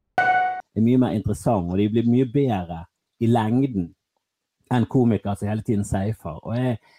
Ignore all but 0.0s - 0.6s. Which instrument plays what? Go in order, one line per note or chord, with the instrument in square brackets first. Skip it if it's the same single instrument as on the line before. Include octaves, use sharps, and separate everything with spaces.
[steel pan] F#5